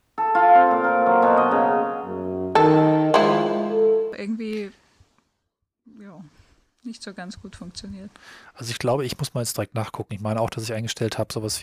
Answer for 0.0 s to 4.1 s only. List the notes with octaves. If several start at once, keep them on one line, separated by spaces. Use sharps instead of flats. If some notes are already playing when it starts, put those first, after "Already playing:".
A4
F4
C4
A#2
A#4
F#3
B2
D#5
C#3
F#2
D#3 A4
F3 G#3 E4
A4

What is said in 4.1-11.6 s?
irgendwie ja, nicht so ganz gut funktioniert. Also ich glaube, ich muss mal jetzt direkt nachgucken. Ich meine auch, dass ich eingestellt habe, sowas